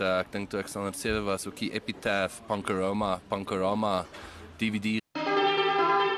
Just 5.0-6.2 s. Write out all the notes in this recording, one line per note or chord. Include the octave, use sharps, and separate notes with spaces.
D4
G4
A4
G4
A4
G4
E4
G4
A4